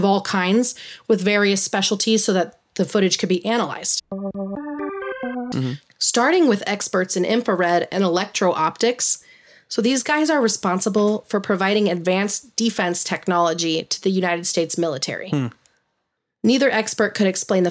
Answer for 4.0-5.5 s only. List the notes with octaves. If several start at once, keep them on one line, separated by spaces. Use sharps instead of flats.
G3
G3
D4
G4
C5
B3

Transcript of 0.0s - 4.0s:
all kinds with various specialties so that the footage could be analyzed.